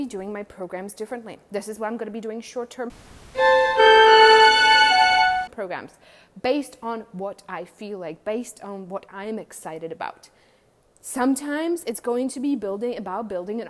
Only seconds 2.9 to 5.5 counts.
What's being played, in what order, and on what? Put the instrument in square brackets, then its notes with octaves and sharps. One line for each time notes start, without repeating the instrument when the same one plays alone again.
[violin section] C5 A5
[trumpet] A4 [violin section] G6
[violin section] A5 F#6 C#7
[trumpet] F#5